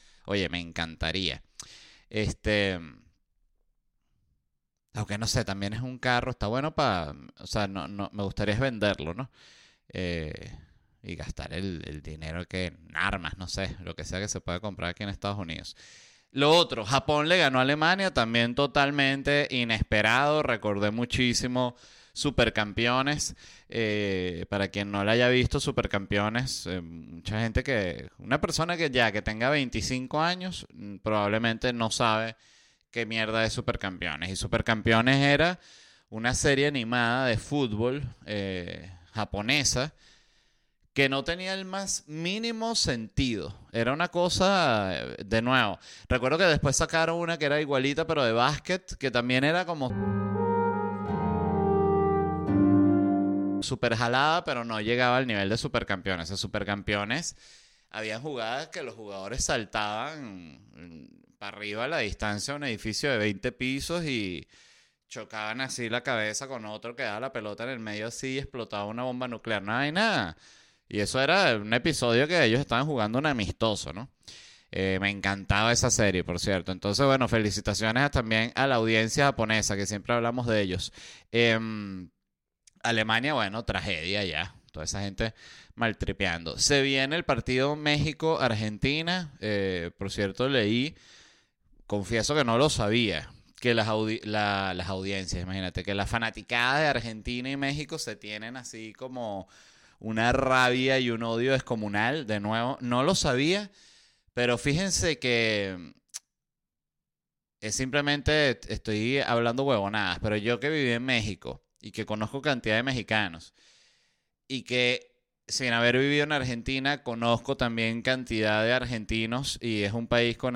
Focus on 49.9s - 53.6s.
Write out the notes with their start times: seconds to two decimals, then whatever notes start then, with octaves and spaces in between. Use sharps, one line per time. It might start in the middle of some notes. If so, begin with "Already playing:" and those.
Already playing: G#2 G3 C4
50.00 G#4
50.35 A#4
50.71 G#4
51.06 F2 D#3 G#3
51.42 G4
52.47 G#2 G3 D4 F4
52.83 F4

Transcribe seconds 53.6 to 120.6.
súper jalada, pero no llegaba al nivel de supercampeones. Los supercampeones, habían jugadas que los jugadores saltaban para arriba a la distancia de un edificio de 20 pisos y chocaban así la cabeza con otro que daba la pelota en el medio así y explotaba una bomba nuclear. No hay nada. Y eso era un episodio que ellos estaban jugando un amistoso, ¿no? Eh, me encantaba esa serie, por cierto. Entonces, bueno, felicitaciones también a la audiencia japonesa, que siempre hablamos de ellos. Em, Alemania, bueno, tragedia ya. Toda esa gente maltripeando. Se viene el partido México-Argentina. Eh, por cierto, leí, confieso que no lo sabía, que las, las audiencias, imagínate, que las fanaticadas de Argentina y México se tienen así como una rabia y un odio descomunal. De nuevo, no lo sabía. Pero fíjense que es simplemente estoy hablando huevonadas, pero yo que viví en México y que conozco cantidad de mexicanos y que sin haber vivido en Argentina conozco también cantidad de argentinos y es un país con